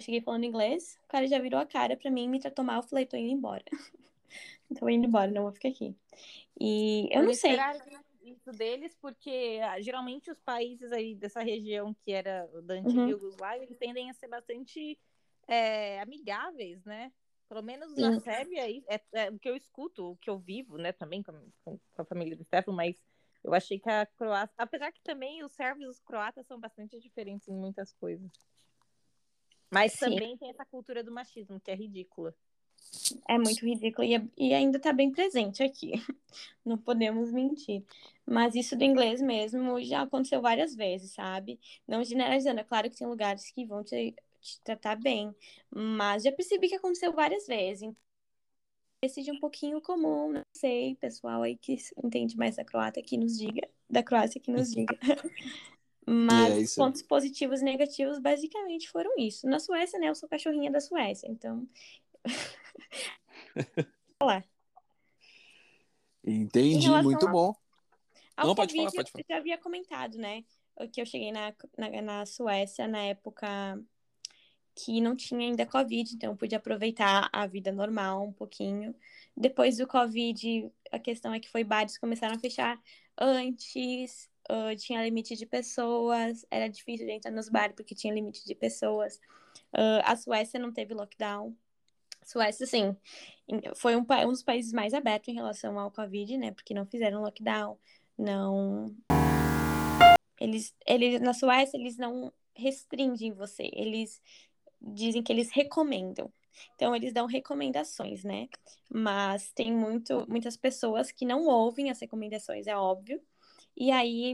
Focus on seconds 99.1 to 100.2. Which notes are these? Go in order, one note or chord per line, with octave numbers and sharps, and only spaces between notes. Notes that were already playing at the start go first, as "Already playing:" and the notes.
Already playing: D#2 C#3 F#3
F5